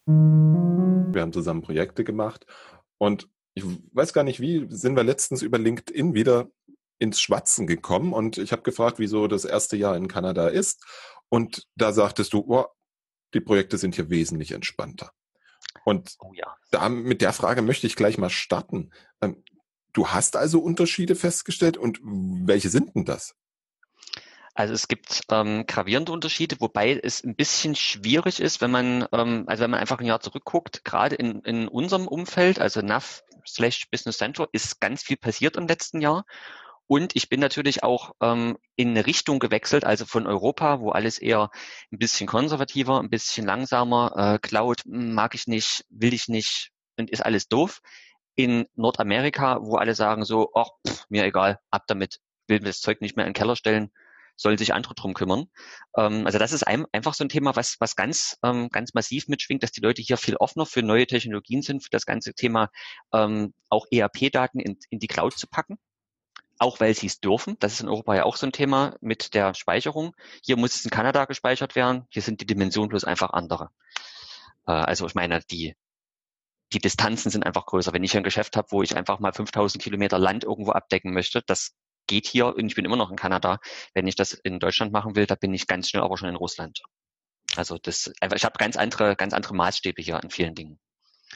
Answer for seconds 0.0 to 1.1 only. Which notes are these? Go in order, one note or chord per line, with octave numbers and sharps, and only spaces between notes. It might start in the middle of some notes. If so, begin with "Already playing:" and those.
D#3
D#3
F3
F#3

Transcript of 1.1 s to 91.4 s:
Wir haben zusammen Projekte gemacht und ich weiß gar nicht, wie sind wir letztens über LinkedIn wieder ins Schwatzen gekommen und ich habe gefragt, wieso das erste Jahr in Kanada ist und da sagtest du, oh, die Projekte sind hier wesentlich entspannter. Und oh ja. da mit der Frage möchte ich gleich mal starten. Du hast also Unterschiede festgestellt und welche sind denn das? Also es gibt ähm, gravierende Unterschiede, wobei es ein bisschen schwierig ist, wenn man, ähm, also wenn man einfach ein Jahr zurückguckt, gerade in, in unserem Umfeld, also NAV slash Business Center, ist ganz viel passiert im letzten Jahr. Und ich bin natürlich auch ähm, in eine Richtung gewechselt, also von Europa, wo alles eher ein bisschen konservativer, ein bisschen langsamer, äh, Cloud mag ich nicht, will ich nicht und ist alles doof, in Nordamerika, wo alle sagen so, ach, pff, mir egal, ab damit, will mir das Zeug nicht mehr in den Keller stellen, sollen sich andere drum kümmern. Ähm, also das ist ein, einfach so ein Thema, was, was ganz, ähm, ganz massiv mitschwingt, dass die Leute hier viel offener für neue Technologien sind, für das ganze Thema ähm, auch ERP-Daten in, in die Cloud zu packen auch weil sie es dürfen. Das ist in Europa ja auch so ein Thema mit der Speicherung. Hier muss es in Kanada gespeichert werden. Hier sind die Dimensionen bloß einfach andere. Äh, also ich meine, die, die Distanzen sind einfach größer. Wenn ich ein Geschäft habe, wo ich einfach mal 5000 Kilometer Land irgendwo abdecken möchte, das geht hier und ich bin immer noch in Kanada. Wenn ich das in Deutschland machen will, da bin ich ganz schnell aber schon in Russland. Also das, ich habe ganz andere, ganz andere Maßstäbe hier an vielen Dingen.